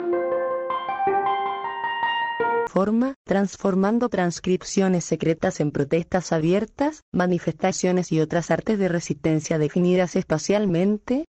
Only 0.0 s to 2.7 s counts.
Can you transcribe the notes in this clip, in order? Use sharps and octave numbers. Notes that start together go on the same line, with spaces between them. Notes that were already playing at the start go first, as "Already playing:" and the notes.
Already playing: F4
C5
C5
C5
C6
G5
G4
C6
C6
A#5
A#5
A#5
A#5
A#4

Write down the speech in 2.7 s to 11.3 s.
forma, transformando transcripciones secretas en protestas abiertas, manifestaciones y otras artes de resistencia definidas espacialmente.